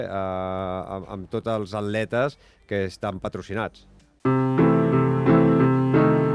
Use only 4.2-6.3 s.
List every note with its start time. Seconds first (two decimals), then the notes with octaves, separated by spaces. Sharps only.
4.25 C3
4.58 E3 A3 C4
4.92 C3
5.26 E3 A3 C4
5.60 C3
5.93 D#3 A3 D#4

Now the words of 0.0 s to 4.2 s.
Uh, amb, amb tots els atletes que estan patrocinats.